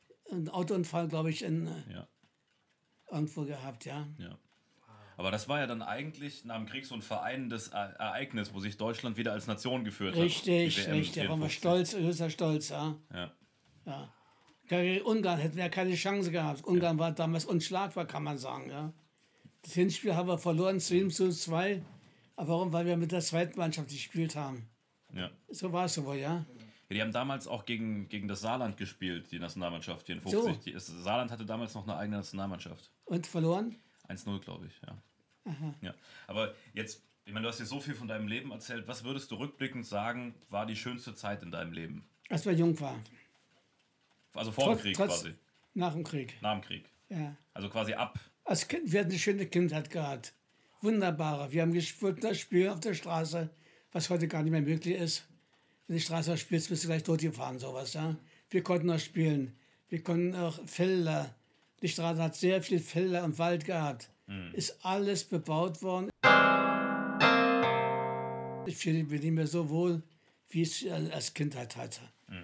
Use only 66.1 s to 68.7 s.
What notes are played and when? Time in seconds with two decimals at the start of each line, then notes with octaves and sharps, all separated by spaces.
66.23 E3 G3 G#3 C4 C5
67.20 A#3 C4 D#5 E5 A5
67.63 C3